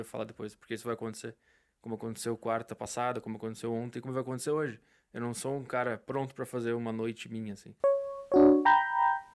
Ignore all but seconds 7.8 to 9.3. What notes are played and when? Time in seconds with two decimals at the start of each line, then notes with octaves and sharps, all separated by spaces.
7.84 C#5
8.32 D4 F#4 C#5
8.65 G5 A#5 B5 G6